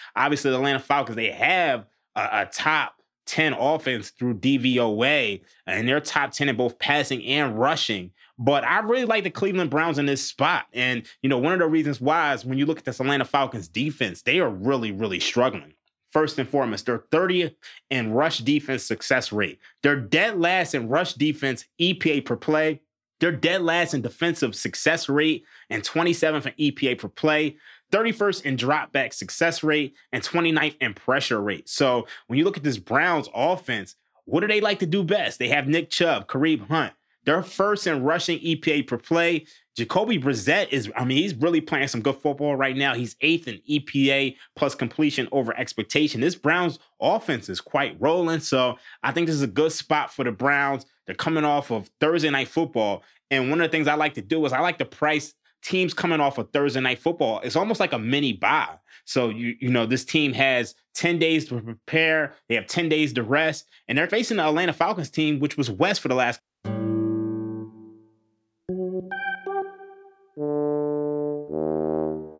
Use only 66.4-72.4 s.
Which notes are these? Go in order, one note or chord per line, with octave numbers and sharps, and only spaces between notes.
A2 G3
F#3
G5
G4
D3
D#2